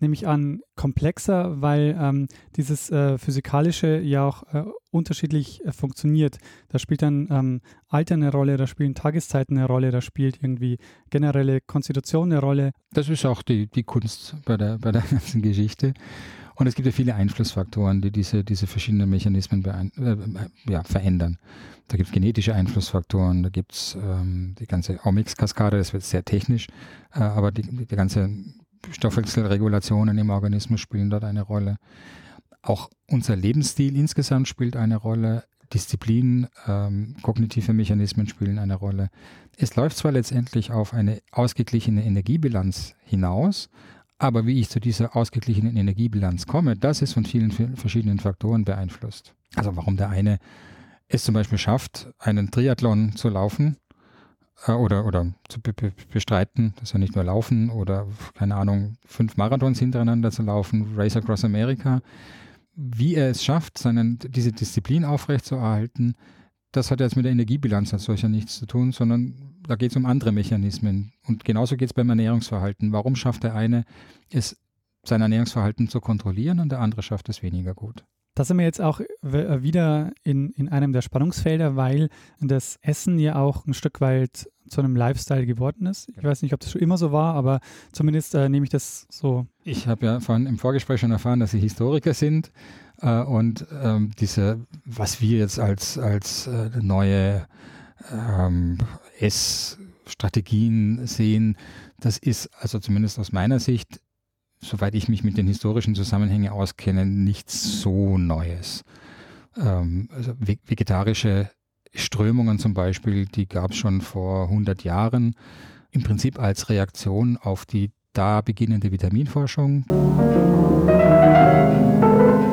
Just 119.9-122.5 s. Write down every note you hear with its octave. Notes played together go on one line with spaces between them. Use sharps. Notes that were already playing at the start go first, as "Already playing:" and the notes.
Already playing: C#2 D3 F#3 A3
F#3
A#3 D5
F3
D#2
F3
F#3 D#5
E5
D#3
E5
D#3 F#5
F5
C3
C#5
G#3
B2
G#3
A4
C4 A#4
B4
C5